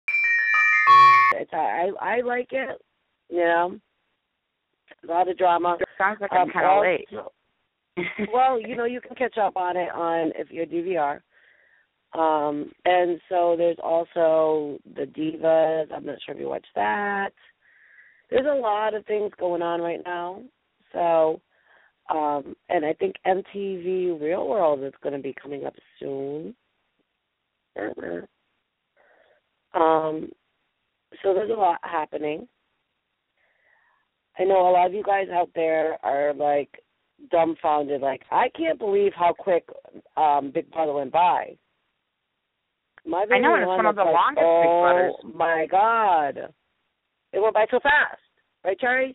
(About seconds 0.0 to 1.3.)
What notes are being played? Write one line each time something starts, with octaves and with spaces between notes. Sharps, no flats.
D7
A#6
A6
D#6
C7
C#6
C#7